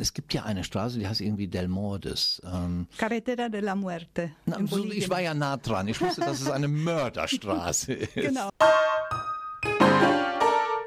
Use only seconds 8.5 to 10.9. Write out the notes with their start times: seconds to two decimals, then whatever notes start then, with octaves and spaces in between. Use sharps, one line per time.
8.61 D#5 A5 C6 C#6 F6 G6
9.11 D#6
9.63 G#4 D#7
9.80 G2 D3 C4 G#4 C6 G6
10.00 C#4 D4 F4 G4
10.40 A4 A#4 D5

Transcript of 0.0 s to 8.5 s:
Es gibt ja eine Straße, die heißt irgendwie Del Mordes. Ähm, Carretera de la Muerte. Na, ich war ja nah dran. Ich wusste, dass es eine Mörderstraße genau.